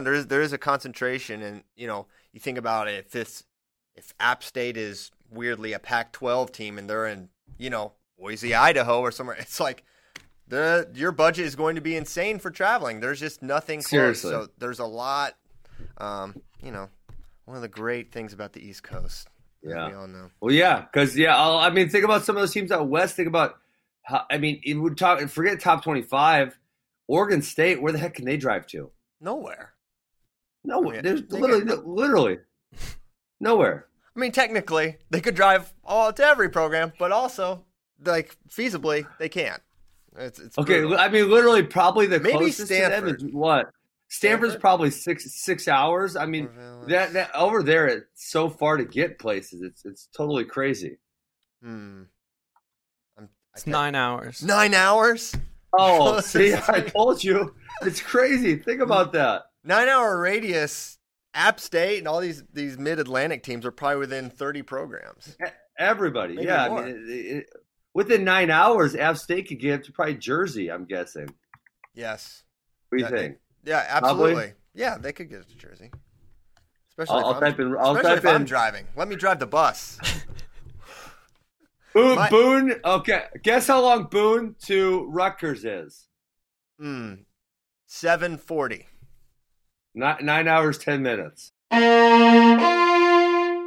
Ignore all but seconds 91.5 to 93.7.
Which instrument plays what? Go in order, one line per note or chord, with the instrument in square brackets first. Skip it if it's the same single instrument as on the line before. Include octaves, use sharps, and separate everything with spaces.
[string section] A#3
F4